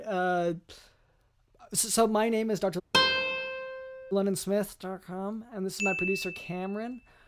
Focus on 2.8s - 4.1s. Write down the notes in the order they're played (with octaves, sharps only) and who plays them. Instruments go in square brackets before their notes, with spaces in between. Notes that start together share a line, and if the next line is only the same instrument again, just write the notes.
[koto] C5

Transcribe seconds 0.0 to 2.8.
Uh, so, so my name is Dr.